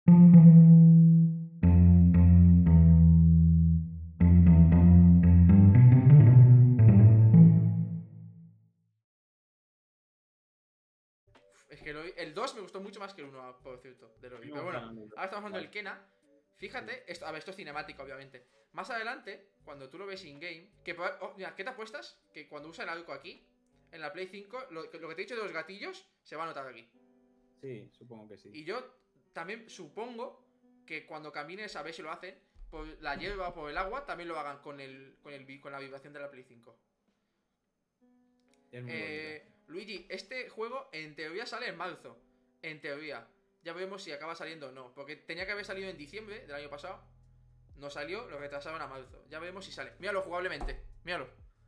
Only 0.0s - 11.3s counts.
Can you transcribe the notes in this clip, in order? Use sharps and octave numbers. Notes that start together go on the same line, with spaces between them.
F3
E3
F2
F2
E2
F2
E2
F2
F2
G2
B2
C3
D3
A2
B2
A2
G2
A2
E3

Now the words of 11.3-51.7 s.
Es que el Ori- El 2 me gustó mucho más que el 1, por cierto, del Ori. No, Pero bueno, no. ahora estamos hablando del Kena. Fíjate, esto, a ver, esto es cinemático, obviamente. Más adelante, cuando tú lo ves in-game, que oh, mira, ¿qué te apuestas? Que cuando usa el arco aquí, en la Play 5, lo, que- lo que te he dicho de los gatillos, se va a notar aquí. sí, supongo que sí. Y yo también supongo que cuando camines a ver si lo hacen, por la hierba o por el agua, también lo hagan con, el, con, el, con la vibración de la Play 5. Es muy Eh. Luigi, este juego en teoría sale en marzo. En teoría. Ya veremos si acaba saliendo o no. Porque tenía que haber salido en diciembre del año pasado. No salió, lo retrasaron a marzo. Ya veremos si sale. Míralo jugablemente. Míralo.